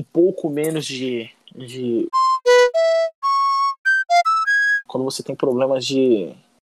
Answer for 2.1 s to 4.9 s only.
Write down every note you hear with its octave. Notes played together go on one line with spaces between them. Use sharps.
C6
B4
E5
C#6
G6
F5
E6
G#6